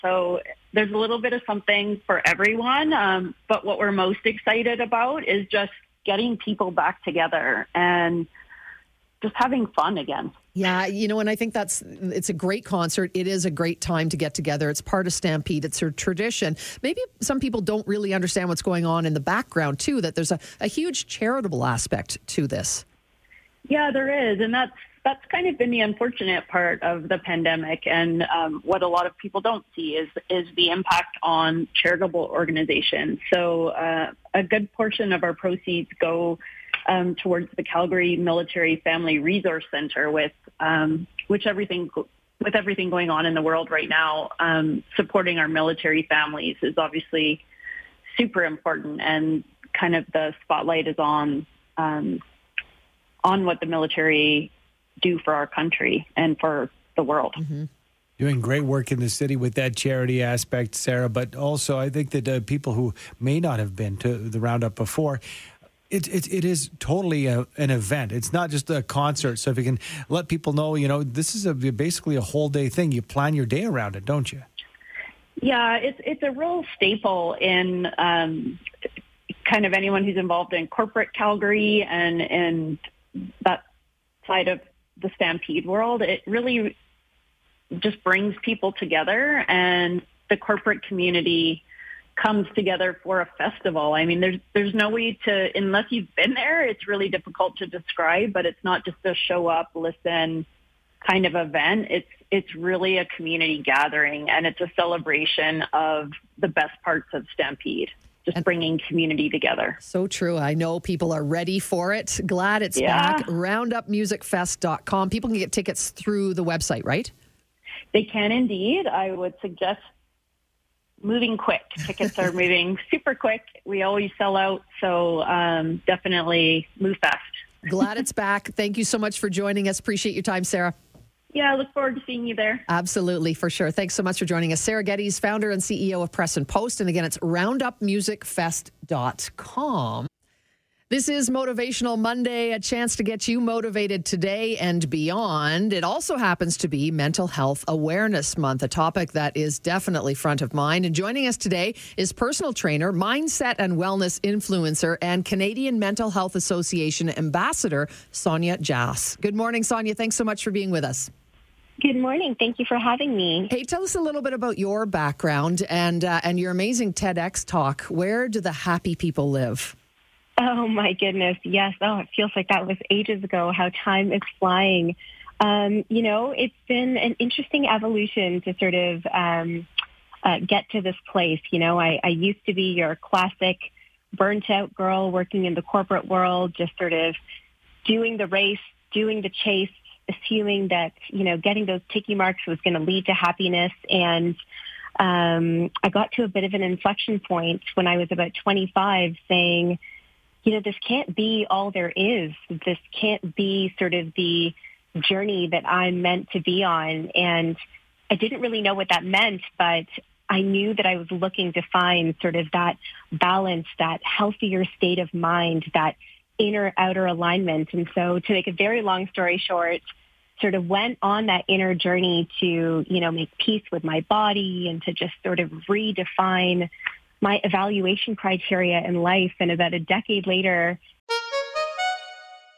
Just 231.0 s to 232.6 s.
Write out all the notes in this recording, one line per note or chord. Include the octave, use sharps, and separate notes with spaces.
A#4
C#5
D#5
F#5